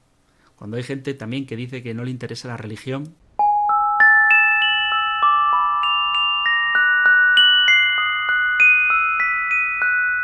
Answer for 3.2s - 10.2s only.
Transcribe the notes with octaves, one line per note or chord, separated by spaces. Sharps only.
G#5
E6
A6
E7
F#7
E6
D6
B5
F7
F7
A#6
F#6
F#6
F#7
C7
D#6
F#6
D#7
E6
B6
D#7
F#6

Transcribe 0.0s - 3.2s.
Cuando hay gente también que dice que no le interesa la religión,